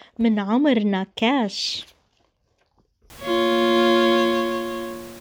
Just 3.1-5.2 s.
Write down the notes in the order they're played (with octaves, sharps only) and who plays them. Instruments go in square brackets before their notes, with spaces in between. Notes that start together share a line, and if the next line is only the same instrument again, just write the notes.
[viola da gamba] A#3 F4 C#5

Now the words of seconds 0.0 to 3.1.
من عمرنا كاش.